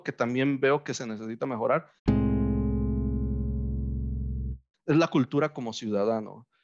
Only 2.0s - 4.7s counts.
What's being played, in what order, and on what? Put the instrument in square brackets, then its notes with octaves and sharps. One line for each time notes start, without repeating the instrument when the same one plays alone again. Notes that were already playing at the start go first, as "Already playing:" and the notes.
[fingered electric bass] C2 A2 G#3 C4